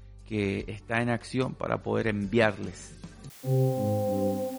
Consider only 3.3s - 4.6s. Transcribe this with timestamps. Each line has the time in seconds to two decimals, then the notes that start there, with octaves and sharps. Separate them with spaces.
3.45 C3 C4
3.77 G#2
4.08 G2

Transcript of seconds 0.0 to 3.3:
que está en acción para poder enviarles.